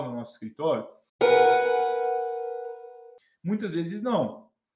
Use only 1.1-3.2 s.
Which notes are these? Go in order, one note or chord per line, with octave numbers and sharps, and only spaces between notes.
A#4 B4 F#5 G#5